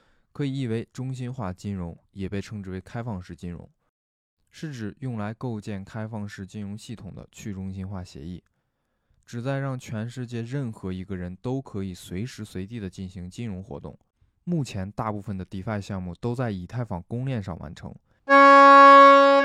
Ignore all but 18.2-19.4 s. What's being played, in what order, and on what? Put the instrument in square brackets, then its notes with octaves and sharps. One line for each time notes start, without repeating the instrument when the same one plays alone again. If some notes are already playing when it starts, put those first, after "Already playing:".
[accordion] C#4 C#5